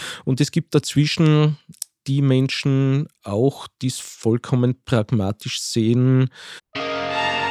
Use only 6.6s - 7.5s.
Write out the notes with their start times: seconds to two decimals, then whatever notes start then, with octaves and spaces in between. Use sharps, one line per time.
6.76 C#3 A#3 D#5
7.13 A5 A#5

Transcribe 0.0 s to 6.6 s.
Und es gibt dazwischen die Menschen auch, die es vollkommen pragmatisch sehen